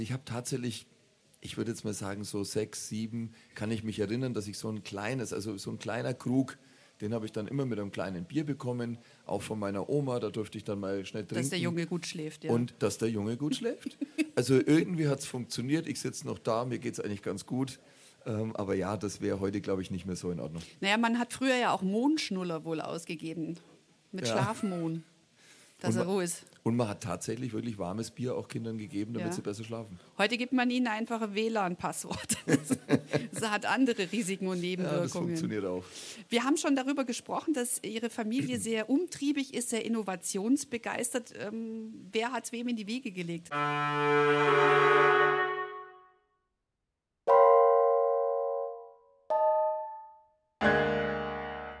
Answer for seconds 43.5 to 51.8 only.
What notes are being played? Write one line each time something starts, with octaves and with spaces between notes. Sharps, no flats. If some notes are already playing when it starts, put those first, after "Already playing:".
D3
F#4 G#4
A#4 C#5 F5 G5 B5 C6
D#5 A5
D2 G#3 A#3 D4 F#6 G#6